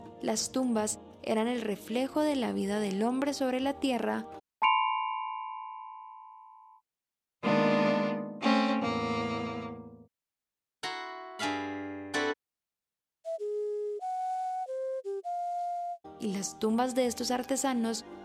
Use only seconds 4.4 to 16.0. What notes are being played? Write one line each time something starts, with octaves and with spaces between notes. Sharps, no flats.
A5 B5 C6 C#7 D7 F7
D#3 G#3 A#3 B3 D4 F4
A3 C4 C#4
E2 A2 A#3
E4 F#4 A#5 C6
G2 G#4 E5 F5 B5
C4 D4 E4 F#4 A4 B4
E5
G#4
F#5
C5
G4
F5